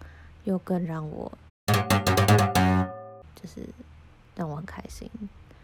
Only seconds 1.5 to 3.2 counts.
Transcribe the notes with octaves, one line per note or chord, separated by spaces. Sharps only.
G#2
G2
G2
F#2
G2
G#2
G2
F#2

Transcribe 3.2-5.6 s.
就是让我很开心。